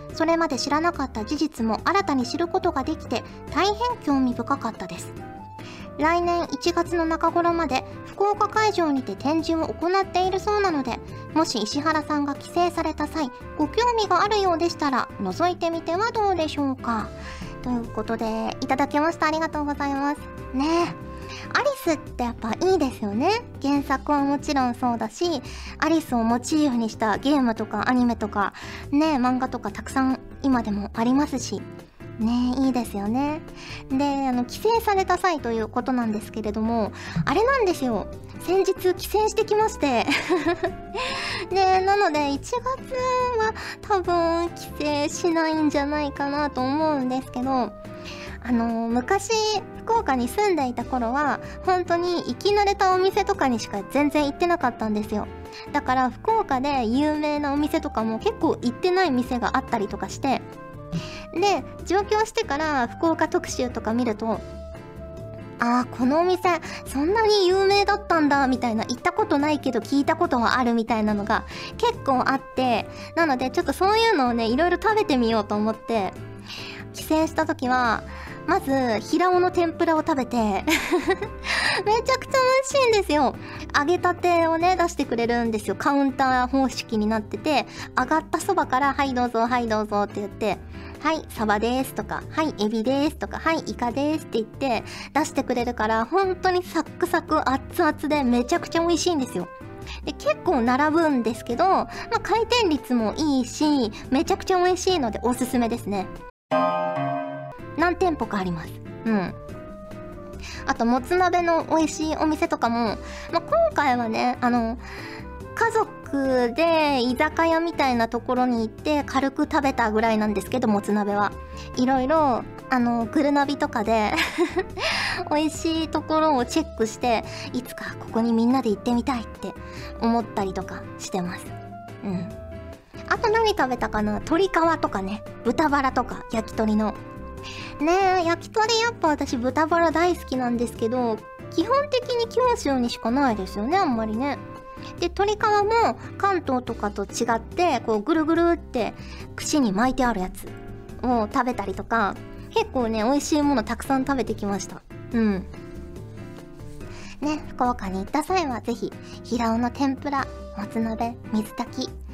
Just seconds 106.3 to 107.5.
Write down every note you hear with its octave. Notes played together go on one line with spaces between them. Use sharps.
F3 C4 D#5
C#3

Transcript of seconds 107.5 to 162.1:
何店舗かあります。うん。あと、もつ鍋の美味しいお店とかも、まあ、今回はね、あの、家族で居酒屋みたいなところに行って軽く食べたぐらいなんですけど、もつ鍋は。いろいろ、あの、グルナビとかで美味しいところをチェックして、いつかここにみんなで行ってみたいって思ったりとかしてます。うん。あと何食べたかな？鶏皮とかね、豚バラとか、焼き鳥の。ねえ、焼き鳥やっぱ私豚バラ大好きなんですけど、基本的に九州にしかないですよね、あんまりね。で、鶏皮も関東とかと違って、こうぐるぐるって串に巻いてあるやつを食べたりとか、結構ね、美味しいものたくさん食べてきました。うん。ね、福岡に行った際はぜひ、平尾の天ぷら、もつ鍋、水炊き、